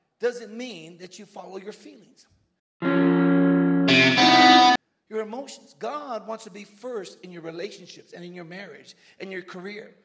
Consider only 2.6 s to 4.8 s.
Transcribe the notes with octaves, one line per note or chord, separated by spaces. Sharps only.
F3 C#4
C3
B3 C4 D#4 E4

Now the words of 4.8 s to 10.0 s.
your emotions. God wants to be first in your relationships and in your marriage and your career.